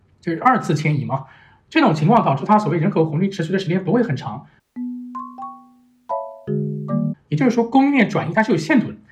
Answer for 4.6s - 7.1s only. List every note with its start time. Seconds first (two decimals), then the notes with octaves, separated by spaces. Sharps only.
4.76 B3
5.15 C6 C#6
5.38 G5 C#6
6.09 C#5 E5 F5 A5 B5
6.47 D3 G#3 F#4 G#4
6.88 D#3 G3 A#3 D5 D6